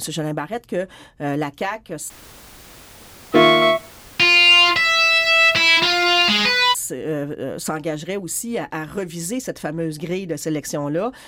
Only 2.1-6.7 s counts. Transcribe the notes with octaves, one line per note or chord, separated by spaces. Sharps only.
D#3 A#3 F4 E5 C#6
F4
E5
E4
F4
G#3
B4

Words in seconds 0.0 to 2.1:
Jolin Barrette, que euh, la CAC